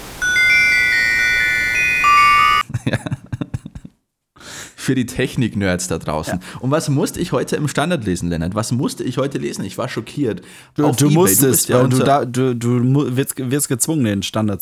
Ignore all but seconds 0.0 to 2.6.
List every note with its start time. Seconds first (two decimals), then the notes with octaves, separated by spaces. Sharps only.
0.22 F#6
0.36 C7
0.50 D7
0.72 B6
0.92 A#6
1.19 F#6
1.40 A6
1.75 D#7
2.04 D6
2.17 C#7
2.39 D#6